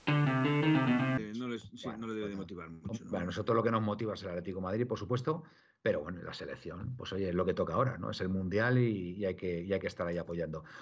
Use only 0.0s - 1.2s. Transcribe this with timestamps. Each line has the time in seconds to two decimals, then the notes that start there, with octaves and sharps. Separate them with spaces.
0.08 D3
0.27 C3
0.45 D3
0.63 D#3
0.75 C3
0.87 B2
0.99 C3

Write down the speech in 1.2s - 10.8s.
le, mucho. no le- sí, Bueno, no le debe de bueno. motivar mucho. ¿no? Bueno, nosotros lo que nos motiva es el Atlético de Madrid, por supuesto, pero bueno, la selección, pues oye, es lo que toca ahora, ¿no? Es el Mundial y, y hay, que, y hay que estar ahí apoyando.